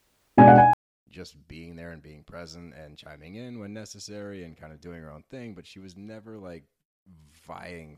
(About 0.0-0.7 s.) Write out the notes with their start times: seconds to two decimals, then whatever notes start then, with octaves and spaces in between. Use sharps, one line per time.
0.37 B2 G#3 B3 D4 G#5
0.48 F#5
0.58 G#5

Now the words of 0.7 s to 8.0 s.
just being there and being present and chiming in when necessary and kind of doing her own thing. But she was never like vying